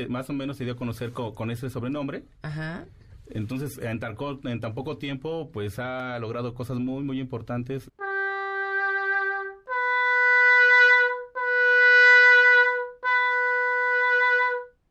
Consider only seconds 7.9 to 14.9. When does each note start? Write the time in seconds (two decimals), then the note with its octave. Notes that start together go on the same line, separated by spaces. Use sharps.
8.02 G4
9.70 B4
11.37 B4
13.06 B4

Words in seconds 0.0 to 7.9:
eh, más o menos se dio a conocer co- con ese sobrenombre. Ajá. Entonces, en tan, co- en tan poco tiempo, pues ha logrado cosas muy, muy importantes.